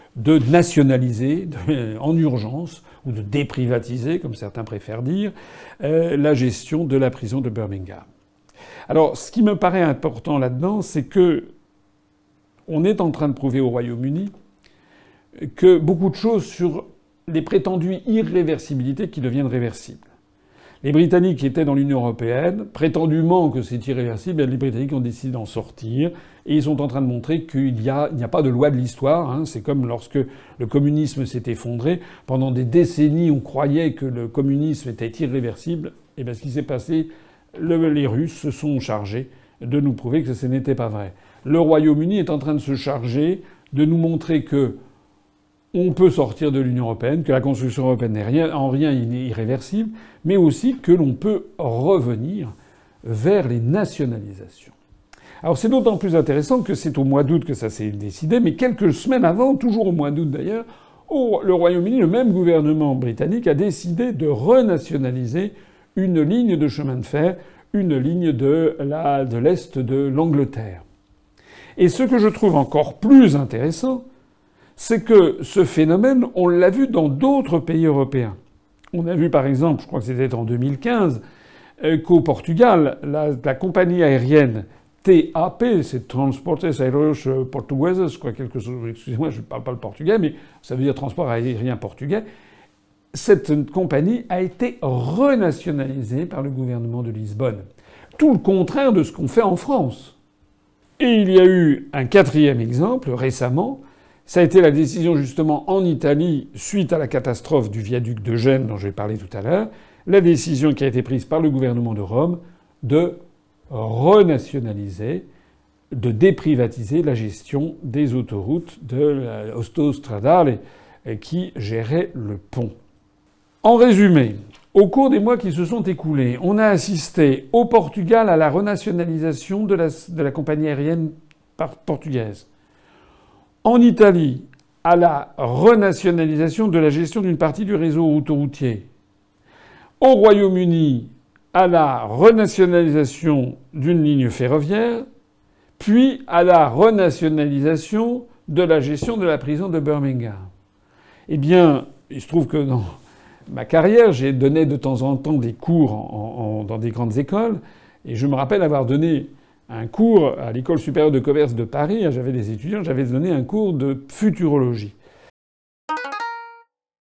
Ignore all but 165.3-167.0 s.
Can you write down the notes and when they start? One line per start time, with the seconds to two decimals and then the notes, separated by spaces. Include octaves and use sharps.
165.89 D#4
165.97 B4
166.04 C#4
166.12 G#4
166.20 A#4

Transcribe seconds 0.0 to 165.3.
de nationaliser en urgence, ou de déprivatiser, comme certains préfèrent dire, euh, la gestion de la prison de Birmingham. Alors ce qui me paraît important là-dedans, c'est que on est en train de prouver au Royaume-Uni que beaucoup de choses sur les prétendues irréversibilités qui deviennent réversibles. Les Britanniques étaient dans l'Union européenne, prétendument que c'est irréversible, les Britanniques ont décidé d'en sortir, et ils sont en train de montrer qu'il n'y a, pas de loi de l'histoire. Hein. C'est comme lorsque le communisme s'est effondré. Pendant des décennies, on croyait que le communisme était irréversible. Et bien ce qui s'est passé, les Russes se sont chargés de nous prouver que ce n'était pas vrai. Le Royaume-Uni est en train de se charger de nous montrer que on peut sortir de l'Union européenne, que la construction européenne n'est en rien irréversible, mais aussi que l'on peut revenir vers les nationalisations. Alors c'est d'autant plus intéressant que c'est au mois d'août que ça s'est décidé, mais quelques semaines avant, toujours au mois d'août d'ailleurs, le Royaume-Uni, le même gouvernement britannique a décidé de renationaliser une ligne de chemin de fer, une ligne de l'Est de l'Angleterre. Et ce que je trouve encore plus intéressant, c'est que ce phénomène, on l'a vu dans d'autres pays européens. On a vu par exemple, je crois que c'était en 2015, euh, qu'au Portugal, la, compagnie aérienne TAP, c'est Transportes Aéreos Portugueses, quoi, quelque chose, excusez-moi, je ne parle pas le portugais, mais ça veut dire transport aérien portugais. Cette compagnie a été renationalisée par le gouvernement de Lisbonne. Tout le contraire de ce qu'on fait en France. Et il y a eu un quatrième exemple récemment, ça a été la décision justement en Italie, suite à la catastrophe du viaduc de Gênes dont j'ai parlé tout à l'heure, la décision qui a été prise par le gouvernement de Rome de renationaliser, de déprivatiser la gestion des autoroutes de l'Autostradale qui gérait le pont. En résumé, au cours des mois qui se sont écoulés, on a assisté au Portugal à la renationalisation de la, compagnie aérienne portugaise. En Italie, à la renationalisation de la gestion d'une partie du réseau autoroutier. Au Royaume-Uni, à la renationalisation d'une ligne ferroviaire, puis à la renationalisation de la gestion de la prison de Birmingham. Eh bien, il se trouve que dans ma carrière, j'ai donné de temps en temps des cours dans des grandes écoles, et je me rappelle avoir donné un cours à l'école supérieure de commerce de Paris. J'avais des étudiants, j'avais donné un cours de futurologie.